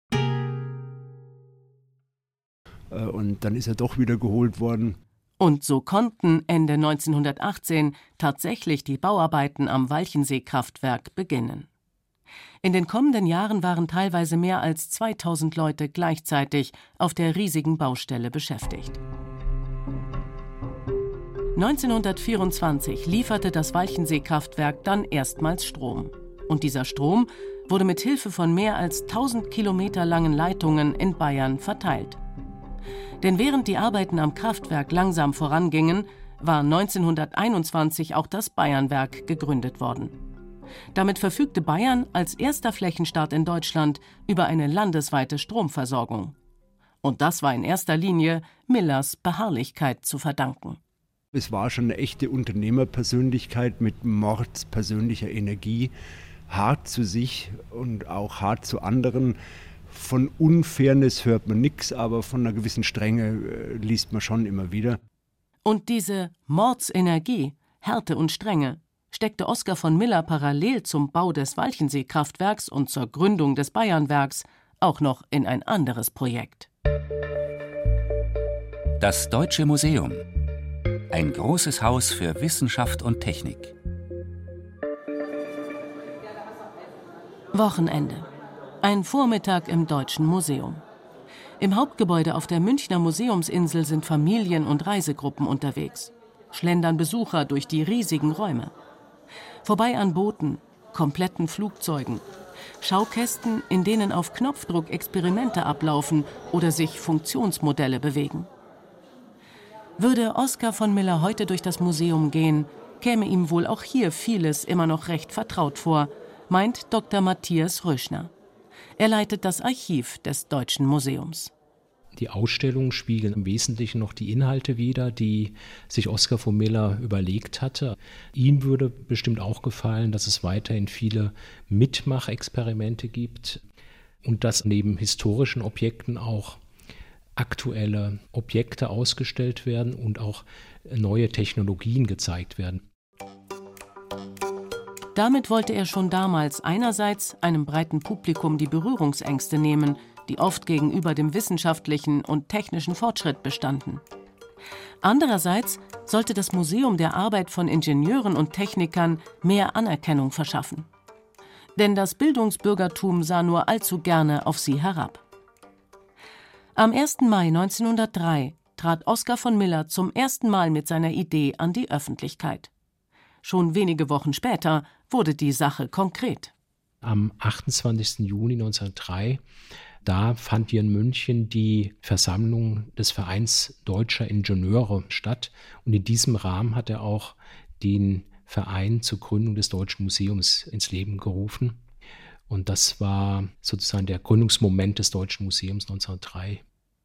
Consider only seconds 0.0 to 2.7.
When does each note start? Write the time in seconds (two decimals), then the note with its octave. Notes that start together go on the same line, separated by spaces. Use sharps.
0.12 C3 A#3 G4 G#4 A#4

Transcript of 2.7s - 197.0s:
Äh, und dann ist er doch wieder geholt worden. Und so konnten Ende 1918 tatsächlich die Bauarbeiten am Walchensee-Kraftwerk beginnen. In den kommenden Jahren waren teilweise mehr als 2000 Leute gleichzeitig auf der riesigen Baustelle beschäftigt. 1924 lieferte das Walchensee-Kraftwerk dann erstmals Strom. Und dieser Strom wurde mit Hilfe von mehr als 1000 Kilometer langen Leitungen in Bayern verteilt. Denn während die Arbeiten am Kraftwerk langsam vorangingen, war 1921 auch das Bayernwerk gegründet worden. Damit verfügte Bayern als erster Flächenstaat in Deutschland über eine landesweite Stromversorgung. Und das war in erster Linie Millers Beharrlichkeit zu verdanken. Es war schon eine echte Unternehmerpersönlichkeit mit mordspersönlicher Energie, hart zu sich und auch hart zu anderen. Von Unfairness hört man nichts, aber von einer gewissen Strenge äh, liest man schon immer wieder. Und diese Mordsenergie, Härte und Strenge steckte Oskar von Miller parallel zum Bau des Walchensee-Kraftwerks und zur Gründung des Bayernwerks auch noch in ein anderes Projekt. Das Deutsche Museum. Ein großes Haus für Wissenschaft und Technik. Wochenende. Ein Vormittag im Deutschen Museum. Im Hauptgebäude auf der Münchner Museumsinsel sind Familien und Reisegruppen unterwegs. Schlendern Besucher durch die riesigen Räume. Vorbei an Booten, kompletten Flugzeugen, Schaukästen, in denen auf Knopfdruck Experimente ablaufen oder sich Funktionsmodelle bewegen. Würde Oskar von Miller heute durch das Museum gehen, käme ihm wohl auch hier vieles immer noch recht vertraut vor, meint Dr. Matthias Röschner. Er leitet das Archiv des Deutschen Museums. Die Ausstellungen spiegeln im Wesentlichen noch die Inhalte wider, die sich Oskar von Miller überlegt hatte. Ihm würde bestimmt auch gefallen, dass es weiterhin viele Mitmachexperimente gibt und dass neben historischen Objekten auch aktuelle Objekte ausgestellt werden und auch neue Technologien gezeigt werden. Damit wollte er schon damals einerseits einem breiten Publikum die Berührungsängste nehmen, die oft gegenüber dem wissenschaftlichen und technischen Fortschritt bestanden. Andererseits sollte das Museum der Arbeit von Ingenieuren und Technikern mehr Anerkennung verschaffen. Denn das Bildungsbürgertum sah nur allzu gerne auf sie herab. Am 1. Mai 1903 trat Oskar von Miller zum ersten Mal mit seiner Idee an die Öffentlichkeit. Schon wenige Wochen später wurde die Sache konkret. Am 28. Juni 1903, da fand hier in München die Versammlung des Vereins Deutscher Ingenieure statt. Und in diesem Rahmen hat er auch den Verein zur Gründung des Deutschen Museums ins Leben gerufen. Und das war sozusagen der Gründungsmoment des Deutschen Museums 1903.